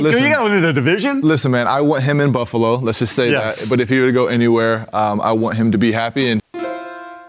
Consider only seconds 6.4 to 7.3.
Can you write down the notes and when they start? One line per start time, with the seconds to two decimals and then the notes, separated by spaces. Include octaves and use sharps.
6.54 F4
6.59 E4
6.63 C5